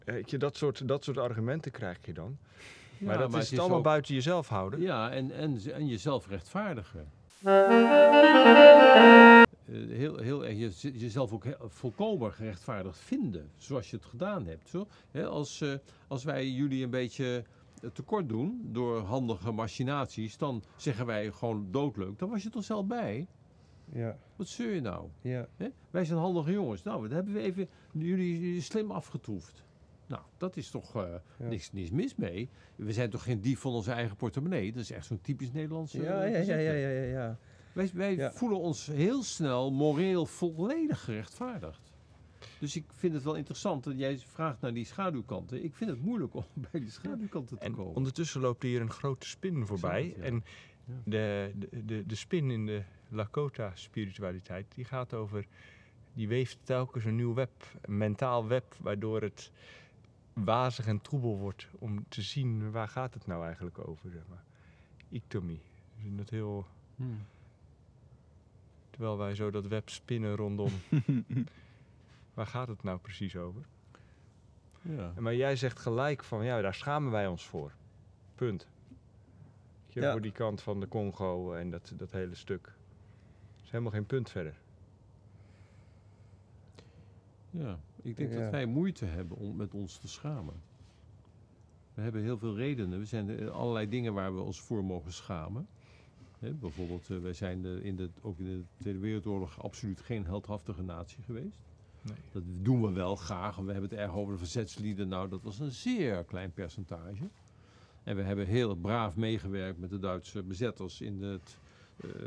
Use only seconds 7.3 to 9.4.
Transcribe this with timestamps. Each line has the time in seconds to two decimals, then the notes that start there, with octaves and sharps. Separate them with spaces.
7.44 G3
7.67 A#3
7.89 D4
8.12 D4
8.22 D#4
8.34 C4
8.45 A#3
8.55 D4
8.77 C4
8.95 A3
8.99 A#3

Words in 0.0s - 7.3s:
je, dat soort, dat soort argumenten krijg je dan. Maar dat is het allemaal ook- buiten jezelf houden. Ja, en, en, en jezelf rechtvaardigen.